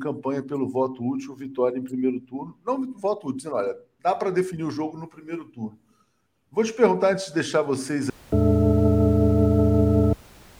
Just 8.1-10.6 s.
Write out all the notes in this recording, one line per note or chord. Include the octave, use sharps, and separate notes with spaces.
E2 A2 G#3 D4 A4 E5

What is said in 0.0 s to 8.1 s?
campanha pelo voto útil, vitória em primeiro turno. Não voto útil, olha, dá para definir o jogo no primeiro turno. Vou te perguntar, antes de deixar vocês